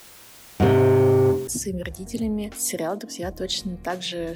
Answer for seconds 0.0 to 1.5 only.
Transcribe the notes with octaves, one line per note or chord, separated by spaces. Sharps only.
G#2 C3